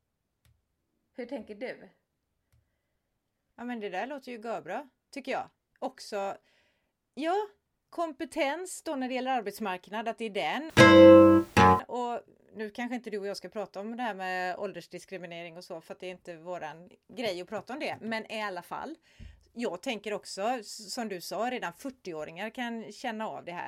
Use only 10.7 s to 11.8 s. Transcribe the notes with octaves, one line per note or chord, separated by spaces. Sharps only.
G2 E4 C5
F#2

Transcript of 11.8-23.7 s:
Och nu kanske inte du och jag ska prata om det här med åldersdiskriminering och så, för att det är inte våran grej att prata om det. Men i alla fall. Jag tänker också, som du sa, redan 40-åringar kan känna av det här.